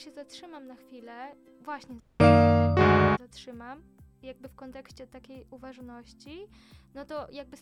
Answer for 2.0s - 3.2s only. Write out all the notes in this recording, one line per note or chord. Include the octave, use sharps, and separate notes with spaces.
F#2 D#3 A#3 D5 F5
D2 G#3 F#4